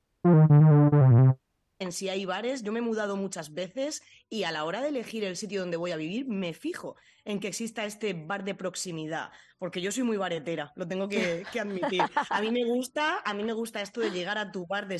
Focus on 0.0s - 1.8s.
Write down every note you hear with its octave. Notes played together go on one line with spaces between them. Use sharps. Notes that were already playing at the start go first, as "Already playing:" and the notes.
F3
D#3
D3
D#3
D3
D3
C3
A#2
C3